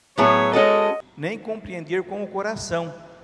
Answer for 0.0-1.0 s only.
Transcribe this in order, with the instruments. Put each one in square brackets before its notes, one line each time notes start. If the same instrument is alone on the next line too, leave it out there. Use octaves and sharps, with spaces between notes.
[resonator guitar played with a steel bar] A2 F#3 B3 E4 G#4 [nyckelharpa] C#5
[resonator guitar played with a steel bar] G#3 C#4 F#4 A4 [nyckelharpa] D#5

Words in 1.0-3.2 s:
nem compreender com o coração,